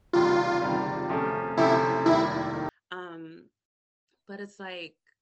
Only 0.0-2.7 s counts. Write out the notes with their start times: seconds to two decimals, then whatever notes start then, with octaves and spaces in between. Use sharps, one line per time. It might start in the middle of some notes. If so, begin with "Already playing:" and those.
0.13 F#1 E2 C3 D#3 G3 F4
0.62 F#1 E2 C3 D#3 G3
1.09 C3 F3 A3 C#4
1.57 C3 F3 A3 C#4 E4
2.05 F1 D#2 D#3 G3 E4
2.54 D#3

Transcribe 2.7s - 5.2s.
um but it's like